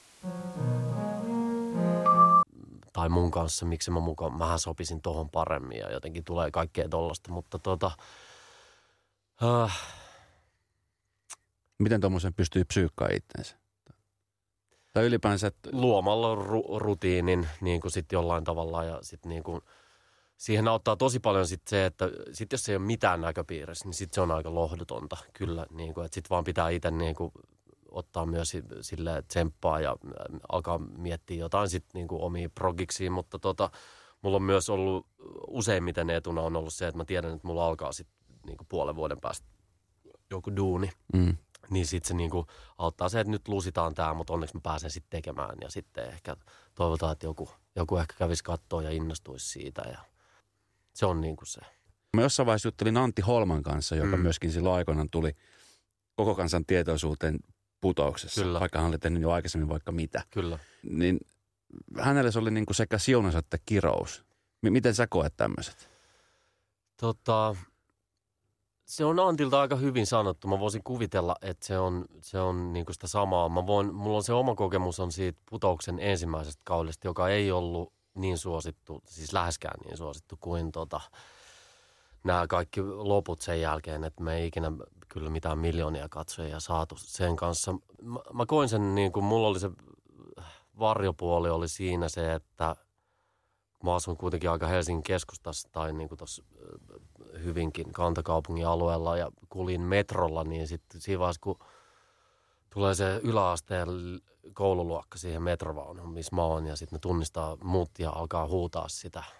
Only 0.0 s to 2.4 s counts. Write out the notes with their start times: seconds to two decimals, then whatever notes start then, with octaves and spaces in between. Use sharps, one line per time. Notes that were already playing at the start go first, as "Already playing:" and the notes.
0.23 F3 F#3
0.55 B2 D#3
0.93 F#3 G#3
1.24 A#3
1.73 F3 G#3
2.06 D6